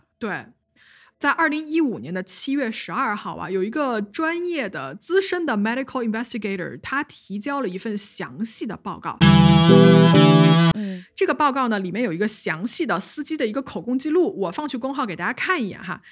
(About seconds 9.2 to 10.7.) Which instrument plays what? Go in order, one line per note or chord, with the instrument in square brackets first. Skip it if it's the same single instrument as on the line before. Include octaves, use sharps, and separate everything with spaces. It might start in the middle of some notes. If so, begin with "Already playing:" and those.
[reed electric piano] E2 D3 G3 [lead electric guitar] E3
[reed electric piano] B2 G3 B3 G4 B4
[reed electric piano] D3 A3 D4 G4 D5 [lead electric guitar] E3